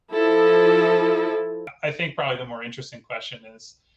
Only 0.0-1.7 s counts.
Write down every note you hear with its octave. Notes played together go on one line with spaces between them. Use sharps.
F3 E4 A4